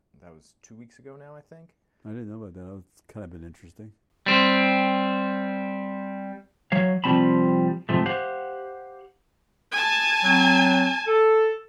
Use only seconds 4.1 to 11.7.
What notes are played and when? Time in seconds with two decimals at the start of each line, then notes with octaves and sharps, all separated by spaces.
4.26 G3 C4
6.72 F#3 C#5 F5
7.04 C3 F3 G3 C4 A5 B5
7.89 G#2 C3 F3 A3
8.06 G4 C5 F5 F#5
9.72 G#5 A5
10.24 F#3 C4
11.07 A4